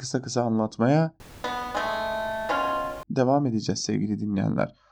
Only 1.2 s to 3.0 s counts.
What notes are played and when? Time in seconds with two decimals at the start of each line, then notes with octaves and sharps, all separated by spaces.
1.44 B3
1.75 G#3 A3
2.49 B2 C#4 F4